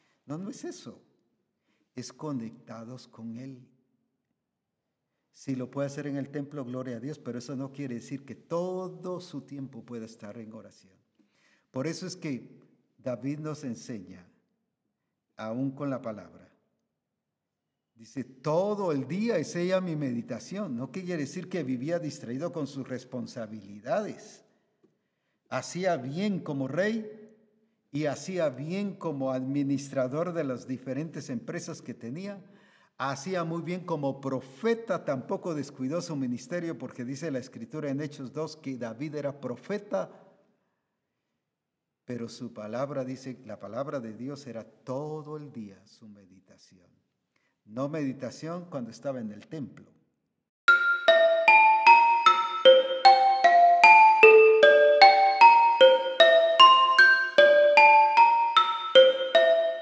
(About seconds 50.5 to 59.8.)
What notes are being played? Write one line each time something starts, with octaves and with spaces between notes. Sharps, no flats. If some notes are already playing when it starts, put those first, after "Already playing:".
F6
E5
A5
A#5
E6
C5
G5
F5
A5
A4
D5
G5
A#5
C5
E5
C6
G6
D5
A5
A#5
E6
C5
E5